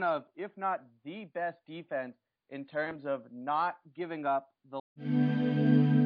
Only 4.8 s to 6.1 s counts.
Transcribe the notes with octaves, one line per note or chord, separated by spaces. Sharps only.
D3 A3 B3 G6